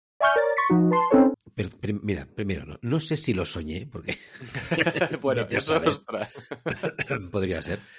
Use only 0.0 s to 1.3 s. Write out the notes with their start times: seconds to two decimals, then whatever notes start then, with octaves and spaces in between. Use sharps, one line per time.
0.20 D5 E5 G#5 C#6 F6 G6
0.36 A#4 C#5 D5 A6
0.57 C6 C#6 A6 B6 C#7
0.70 F3 D#4 F#4
0.91 B4 A5 C6
1.10 C4 C#4 D#4 A4 B4 C#5